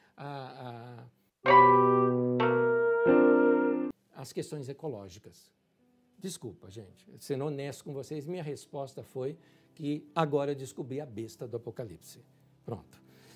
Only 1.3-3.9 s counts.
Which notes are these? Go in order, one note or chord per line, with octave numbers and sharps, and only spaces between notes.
B2 G4 C5 C#5 B5
A3 A#3 A#4
F3 C4 D4